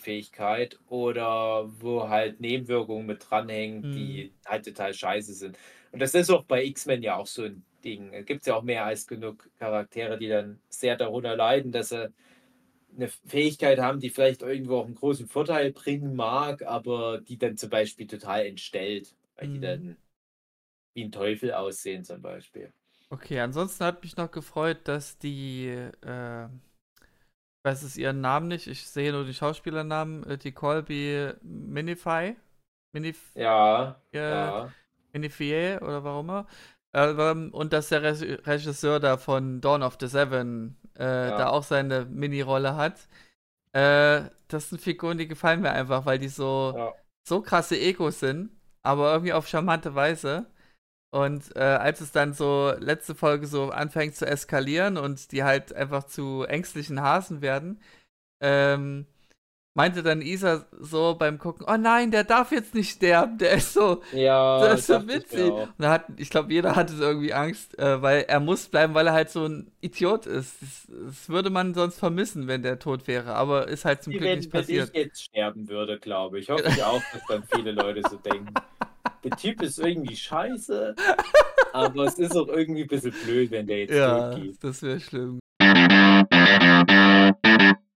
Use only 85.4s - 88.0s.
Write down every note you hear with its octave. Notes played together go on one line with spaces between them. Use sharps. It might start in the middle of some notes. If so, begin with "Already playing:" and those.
G2
F2
G2
F2
G2
F2
G2
A2
G2